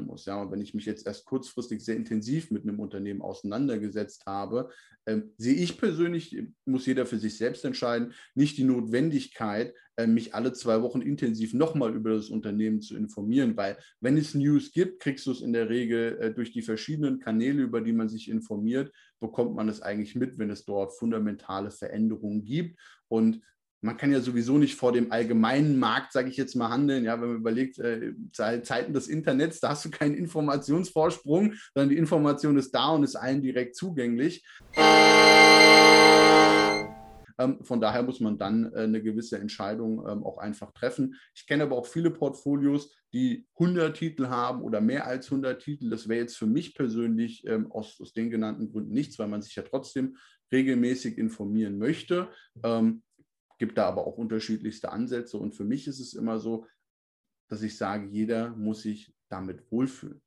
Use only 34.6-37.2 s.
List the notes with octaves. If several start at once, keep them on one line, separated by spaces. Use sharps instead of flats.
G#2 D#3 A3 G5 C7